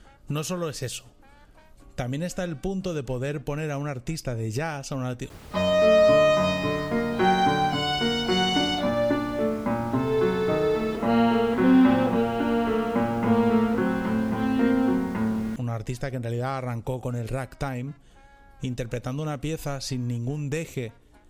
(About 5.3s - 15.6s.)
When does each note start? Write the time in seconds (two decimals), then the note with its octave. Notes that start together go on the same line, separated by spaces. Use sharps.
5.53 F#2 D#5
5.82 A3
6.08 D3
6.37 F#2
6.63 D3
6.91 A#3
7.18 F#3 G5
7.46 D3
7.73 D3 F#5
8.01 A#3
8.28 F#3 F#5
8.56 D4
8.83 A#2 D5
9.10 D4
9.38 A3
9.66 A#2
9.93 C3 A4
10.21 F#3
10.48 D#3
10.75 A3
11.02 A#2 A#3
11.31 A3
11.58 F#3 C4
11.85 A#2
12.12 A#2 A#3
12.40 D4
12.67 A3
12.96 A#2
13.23 A2 A#3
13.50 A3
13.78 F#3 C4
14.05 A2
14.32 A2 C4
14.59 A#3
14.88 F#3
15.15 A2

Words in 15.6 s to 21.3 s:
un artista que en realidad arrancó con el ragtime, interpretando una pieza sin ningún deje